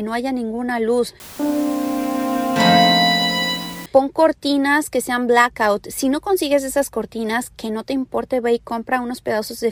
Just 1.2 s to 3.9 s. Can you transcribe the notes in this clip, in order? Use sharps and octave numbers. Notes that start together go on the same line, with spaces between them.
A#3 C4 D4
F3 A3 C#4 D#4 B5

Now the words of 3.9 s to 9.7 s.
Pon cortinas que sean blackout. Si no consigues esas cortinas, que no te importe, ve y compra unos pedazos de